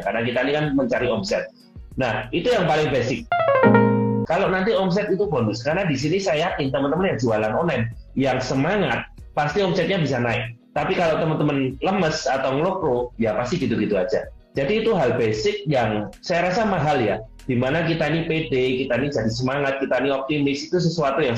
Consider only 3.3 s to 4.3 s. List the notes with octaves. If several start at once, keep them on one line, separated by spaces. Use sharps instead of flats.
F5
E5
C#5
C5
A#2 G#3 C4 A#4
A#4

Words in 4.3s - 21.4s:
Kalau nanti omset itu bonus, karena di sini saya yakin teman-teman yang jualan online, yang semangat, pasti omsetnya bisa naik. Tapi kalau teman-teman lemes atau ngelokro, ya pasti gitu-gitu aja. Jadi itu hal basic yang saya rasa mahal ya. Di mana kita ini pede, kita ini jadi semangat, kita ini optimis, itu sesuatu yang